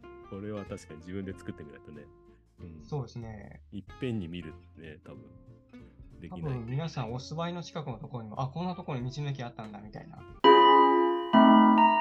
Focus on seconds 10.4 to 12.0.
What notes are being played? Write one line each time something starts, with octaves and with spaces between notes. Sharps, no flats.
C#4 F4 G#4 B5
A3 C4 D#4 B5
A#5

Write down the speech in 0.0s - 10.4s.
これは確かに自分で作ってみないとね。うん、そうですね。いっぺんに見るね、多分。できない。皆さんお住まいの近くのところにも、あ、こんなところに道の駅あったんだみたいな、